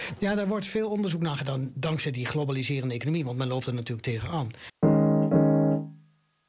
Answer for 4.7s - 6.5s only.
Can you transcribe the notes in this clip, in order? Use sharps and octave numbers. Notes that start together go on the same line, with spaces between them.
D#3 G#3 C#4
D#3 G#3 C#4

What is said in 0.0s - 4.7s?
ja, daar wordt veel onderzoek naar gedaan dankzij die globaliserende economie, want men loopt er natuurlijk tegenaan.